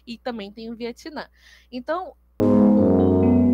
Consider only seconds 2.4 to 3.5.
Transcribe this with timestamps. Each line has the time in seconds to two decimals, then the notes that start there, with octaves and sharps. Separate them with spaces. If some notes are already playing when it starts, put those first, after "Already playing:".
Already playing: G#2 B3 F#4
2.54 G#3
2.77 F#2 A4
3.00 F#4
3.23 B3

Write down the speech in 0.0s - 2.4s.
E também tem o Vietnã. Então,